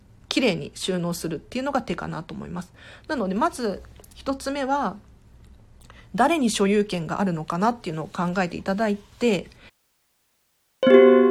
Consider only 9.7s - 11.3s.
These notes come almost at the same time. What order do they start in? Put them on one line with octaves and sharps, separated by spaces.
C5 B3 G4 F#4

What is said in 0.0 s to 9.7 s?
綺麗に収納するっていうのが手かなと思います。なので、まず一つ目は、誰に所有権があるのかなっていうのを考えていただいて、